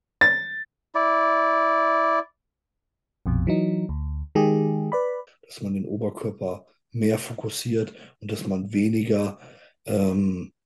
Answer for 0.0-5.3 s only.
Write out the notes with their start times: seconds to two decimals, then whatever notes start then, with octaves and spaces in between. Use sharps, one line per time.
0.21 A6
0.95 E4 D5
3.26 A#1 F2 B2
3.47 E3 F#3 D#4
3.89 D2
4.35 D#3 G#3 G4 G#4
4.92 B4 D5 B5